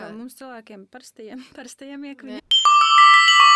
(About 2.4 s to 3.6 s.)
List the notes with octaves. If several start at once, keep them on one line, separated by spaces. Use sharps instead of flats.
G7
D6
E6
B6
B6
F#7
C#6